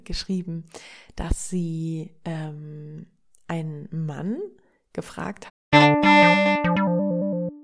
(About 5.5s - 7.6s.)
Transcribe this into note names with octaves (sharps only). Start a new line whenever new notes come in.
D3 D4
G3 D4
F3
G3
F3
G3
F3
G3
F3
G3
F3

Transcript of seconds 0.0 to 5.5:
geschrieben, dass sie ähm, einen Mann gefragt